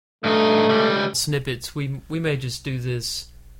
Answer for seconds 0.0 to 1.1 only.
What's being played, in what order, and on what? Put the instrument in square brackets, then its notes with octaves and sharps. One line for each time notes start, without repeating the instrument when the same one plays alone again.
[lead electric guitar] G2 D#4 [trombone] A3
[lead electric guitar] C#2 G3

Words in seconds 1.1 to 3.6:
snippets, we we may just do this